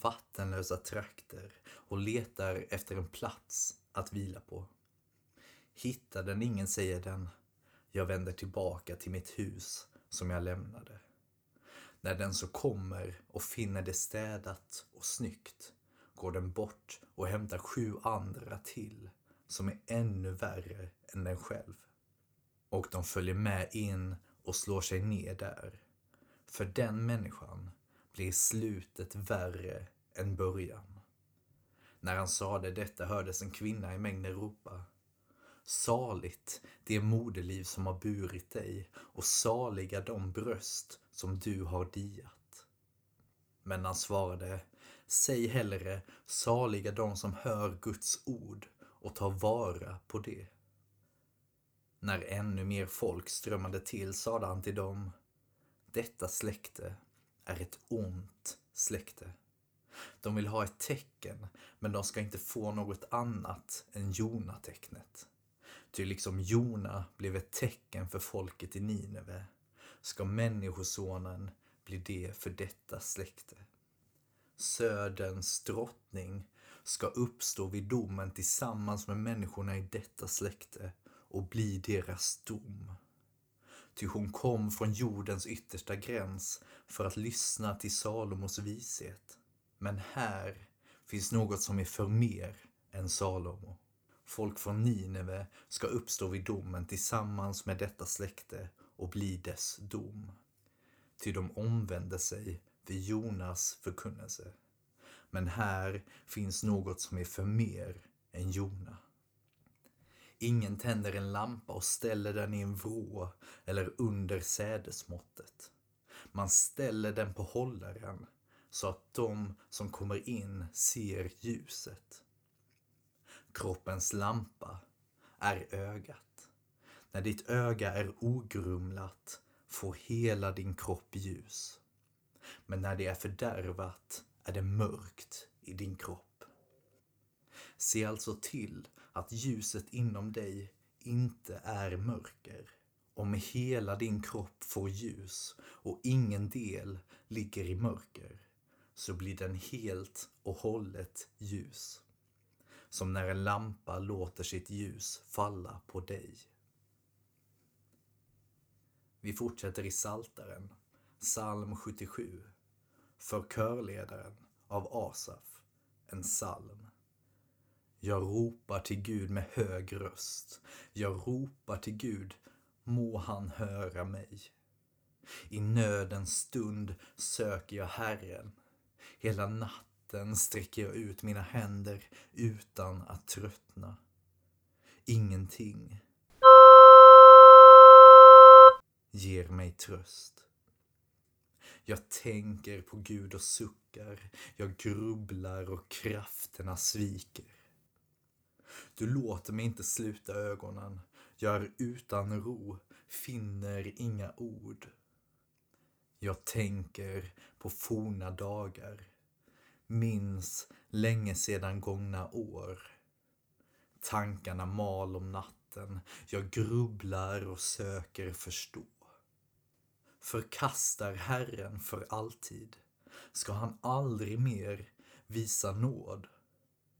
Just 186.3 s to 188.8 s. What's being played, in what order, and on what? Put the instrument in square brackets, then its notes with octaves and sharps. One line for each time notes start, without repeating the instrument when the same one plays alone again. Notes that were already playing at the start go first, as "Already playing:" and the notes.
[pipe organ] C5 C6 E6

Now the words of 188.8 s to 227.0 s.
ger mig tröst. Jag tänker på Gud och suckar. Jag grubblar och krafterna sviker. Du låter mig inte sluta ögonen. Jag är utan ro, finner inga ord. Jag tänker på forna dagar. Minns länge sedan gångna år. Tankarna mal om natten. Jag grubblar och söker förstå. Förkastar Herren för alltid. Ska han aldrig mer visa nåd?